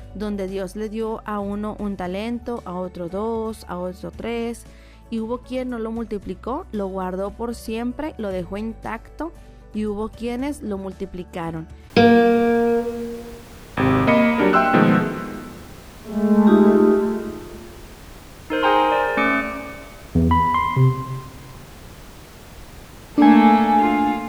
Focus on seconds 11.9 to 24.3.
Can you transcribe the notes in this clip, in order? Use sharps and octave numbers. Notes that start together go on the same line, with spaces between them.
A#3
G#1 C3
A#3 D#5 B5 C#7
F#3 G3 D4 A#4
E5 G5 C6 E6 F#6
B2 D#3 F3 G#3 A3 B3
G#3 A3
D#4 F4 G4
D#4 A#4 C5
G#4 C5 G5 G#5 A#5 C6
A#4 D5
A3 C#4 D5 D6 C#7 D7
E2
B5
C6
C3
A3 A#3 D4 A4 G#5
F4